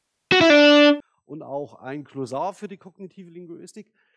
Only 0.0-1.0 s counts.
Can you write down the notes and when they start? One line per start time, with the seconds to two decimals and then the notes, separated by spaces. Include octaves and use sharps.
0.32 F#4
0.41 E4
0.50 D4